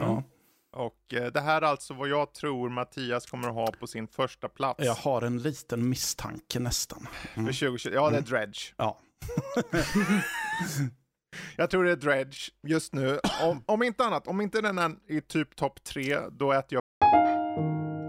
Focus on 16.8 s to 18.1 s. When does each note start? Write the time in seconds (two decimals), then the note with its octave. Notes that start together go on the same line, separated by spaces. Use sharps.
17.02 G#5
17.12 D#4 F5
17.57 D#3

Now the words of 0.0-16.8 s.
Ja. Och eh, det här är alltså vad jag tror Mattias kommer att ha på sin första plats. Jag har en liten misstanke nästan. För 2020. Ja, det är Dredge. Ja. Jag tror det är Dredge just nu. Om, om inte annat, om inte den är i typ topp tre, då äter jag